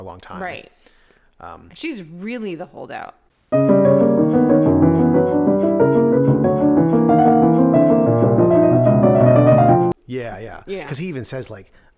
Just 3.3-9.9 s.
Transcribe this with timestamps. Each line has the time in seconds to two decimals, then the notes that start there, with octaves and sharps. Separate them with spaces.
3.52 C#3 D#5
3.69 G3
3.85 C#3 C#5
4.01 A#3
4.17 D#3
4.33 B3
4.49 D#3 C#5
4.66 F#2
4.82 E3
4.98 B3
5.14 F#3 B4
5.31 D4
5.47 G3
5.63 E4
5.80 C#3 A#4
5.95 A#3
6.12 C#3 B4
6.27 D2
6.44 F#3 C#5
6.60 D4
6.77 E3
6.93 A#3
7.09 D#3 F5
7.19 F#5
7.25 A#3 F5
7.42 E3
7.58 C4
7.73 D3 E5
7.90 A#3
8.06 A#2
8.22 C2
8.38 F3 D#5
8.50 D#4 E5
8.62 D#5
8.71 B2 E5
8.85 C#2 D#5
9.03 F#3 D5
9.15 E5
9.20 B2
9.26 D#5
9.35 D3 D5
9.46 D#5
9.51 D2
9.58 F5
9.68 F3 G5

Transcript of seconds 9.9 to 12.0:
Yeah, yeah, Yeah. Because he even says like,